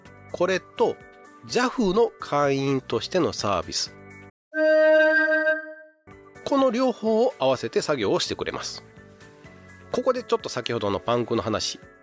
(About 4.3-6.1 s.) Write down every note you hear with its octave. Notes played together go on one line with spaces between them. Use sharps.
D#4 D#5 G6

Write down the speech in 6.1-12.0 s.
この両方を合わせて作業をしてくれます。ここでちょっと先ほどのパンクの話